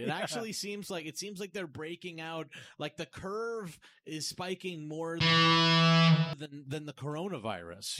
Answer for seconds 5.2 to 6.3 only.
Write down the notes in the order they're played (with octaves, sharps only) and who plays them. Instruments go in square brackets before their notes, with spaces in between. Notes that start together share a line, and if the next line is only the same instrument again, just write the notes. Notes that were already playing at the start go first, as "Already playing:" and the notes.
[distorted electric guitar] E3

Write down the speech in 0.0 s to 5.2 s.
It Yeah. actually seems like it seems like they're breaking out like the curve is spiking more